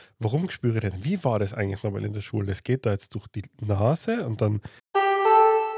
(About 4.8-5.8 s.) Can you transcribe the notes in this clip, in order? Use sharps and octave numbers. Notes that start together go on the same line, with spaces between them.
G4
A4